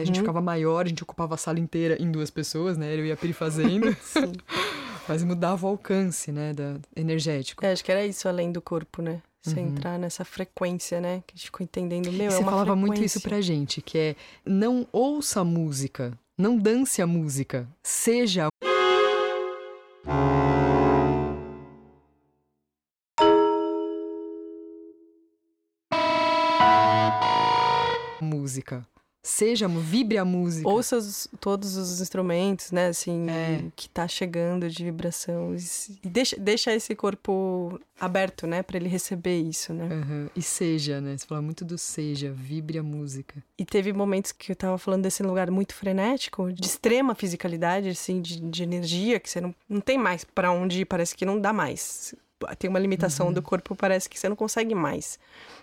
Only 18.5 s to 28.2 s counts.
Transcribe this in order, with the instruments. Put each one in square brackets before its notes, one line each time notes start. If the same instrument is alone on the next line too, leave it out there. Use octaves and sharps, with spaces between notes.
[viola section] F#4 G#4 C5
[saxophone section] D2 [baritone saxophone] C#3
[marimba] E4 G#4 D#5 A#5
[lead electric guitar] D#4 E4
[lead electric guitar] A3 E4 [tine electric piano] F#5 B5
[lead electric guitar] A#4 B4